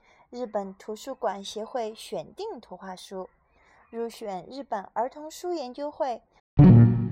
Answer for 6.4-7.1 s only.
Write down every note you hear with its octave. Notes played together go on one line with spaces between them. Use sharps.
D3
F#3
A#2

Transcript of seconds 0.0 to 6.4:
日本图书馆协会选定图画书，入选日本儿童书研究会